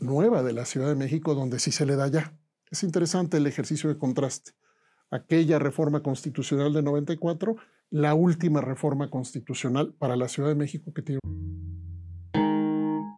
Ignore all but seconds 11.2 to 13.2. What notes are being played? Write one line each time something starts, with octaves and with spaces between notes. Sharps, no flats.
F2 D#3
D#3 G#3 G#5 A#5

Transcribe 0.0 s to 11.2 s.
nueva de la Ciudad de México, donde sí se le da ya. Es interesante el ejercicio de contraste. Aquella reforma constitucional de 94, la última reforma constitucional para la Ciudad de México, que tiene